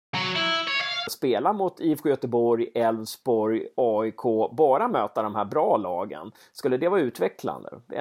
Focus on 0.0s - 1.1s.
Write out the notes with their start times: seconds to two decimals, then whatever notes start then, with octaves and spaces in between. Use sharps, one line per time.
0.14 F#3
0.35 E4
0.68 C#5
0.81 F5